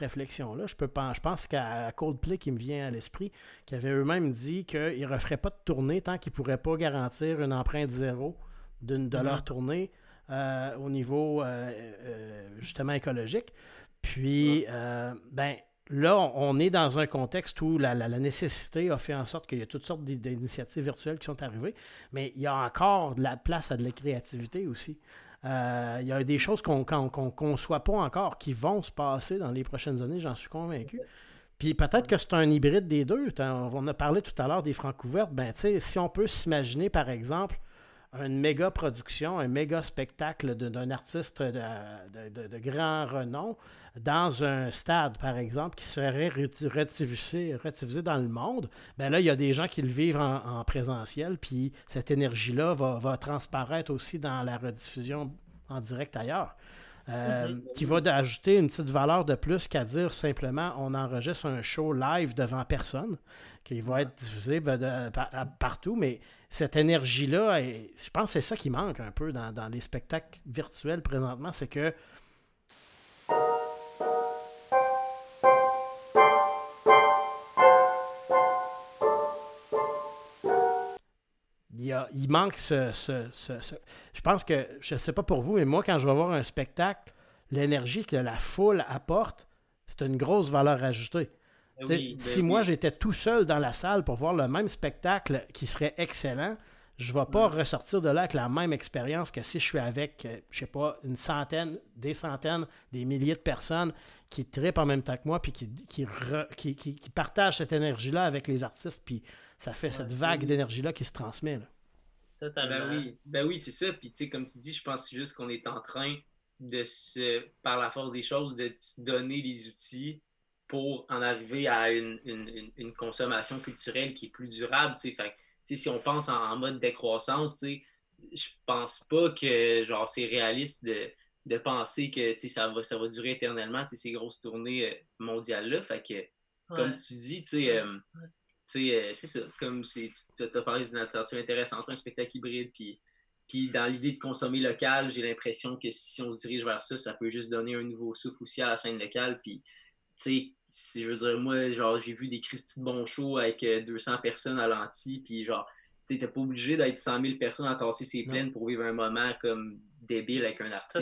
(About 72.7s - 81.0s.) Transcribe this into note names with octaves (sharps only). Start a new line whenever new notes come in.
A#4 D#5 F#5 A#5
A#4 D#5 F#5 A#5
C5 G5 C6
C5 G5 C6
A4 D5 G5 C6
A4 D5 G5 C6
C5 F#5 A5 C6
C5 F#5 A5 C6
A4 D5 A5 C6
A4 D5 A5 C6
G4 A#4 F#5